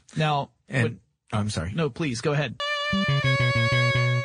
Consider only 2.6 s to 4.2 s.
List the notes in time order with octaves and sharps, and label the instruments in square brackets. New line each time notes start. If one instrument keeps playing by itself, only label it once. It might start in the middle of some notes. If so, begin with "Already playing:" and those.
Already playing: [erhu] D5
[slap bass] G3
C#3
[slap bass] C3 [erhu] C#5
[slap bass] B2
A#2
B2
B2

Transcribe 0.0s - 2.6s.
Now, and, when, oh, I'm sorry. No, please go ahead.